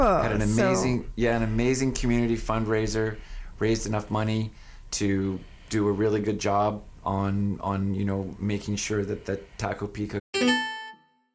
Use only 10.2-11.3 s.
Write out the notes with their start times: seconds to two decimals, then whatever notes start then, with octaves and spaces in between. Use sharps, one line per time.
10.34 G4
10.41 B3
10.48 A4